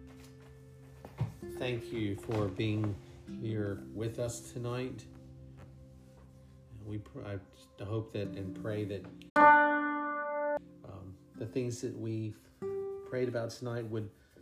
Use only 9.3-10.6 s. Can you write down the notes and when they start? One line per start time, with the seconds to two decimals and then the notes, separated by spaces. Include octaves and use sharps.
9.36 D4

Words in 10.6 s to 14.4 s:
um, the things that we've prayed about tonight would